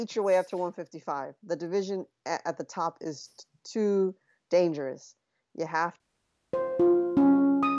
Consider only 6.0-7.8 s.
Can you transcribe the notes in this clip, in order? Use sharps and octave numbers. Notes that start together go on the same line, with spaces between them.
C5
F4
C#4
D#6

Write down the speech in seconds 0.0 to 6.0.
eat your way up to 155 the division at, the top is t- too dangerous you have